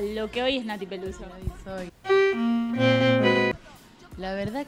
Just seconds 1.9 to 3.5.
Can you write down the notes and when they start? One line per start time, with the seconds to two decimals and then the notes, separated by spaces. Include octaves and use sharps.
2.06 G4
2.36 A#3
2.75 A#2 C4
3.19 G#3 F#4 B4